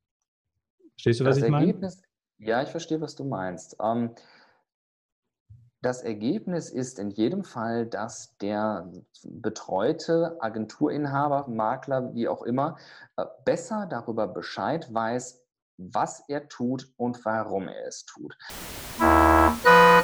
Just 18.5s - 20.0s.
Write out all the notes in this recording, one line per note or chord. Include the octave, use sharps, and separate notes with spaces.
D#2 E4
F3 B4 D#5 F#6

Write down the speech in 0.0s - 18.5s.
Verstehst du, was das ich meine? Ja, ich verstehe, was du meinst. Ähm, das Ergebnis ist in jedem Fall, dass der betreute Agenturinhaber, Makler, wie auch immer, äh, besser darüber Bescheid weiß, was er tut und warum er es tut.